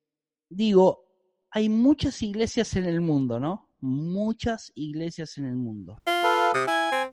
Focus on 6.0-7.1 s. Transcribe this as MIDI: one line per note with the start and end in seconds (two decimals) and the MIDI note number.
6.07 6.49 65
6.23 6.52 69
6.23 6.52 71
6.23 6.52 77
6.54 6.64 48
6.54 6.63 87
6.68 6.89 64
6.68 7.02 80
6.92 7.05 60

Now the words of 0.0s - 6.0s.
digo, hay muchas iglesias en el mundo, ¿no? Muchas iglesias en el mundo.